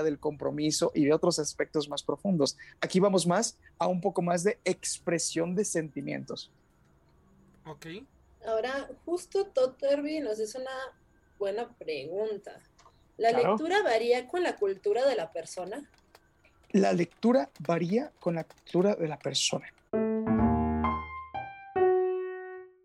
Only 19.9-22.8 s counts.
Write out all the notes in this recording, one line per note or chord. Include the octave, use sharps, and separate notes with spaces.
A3
A2
D#2
C6
G5
F#4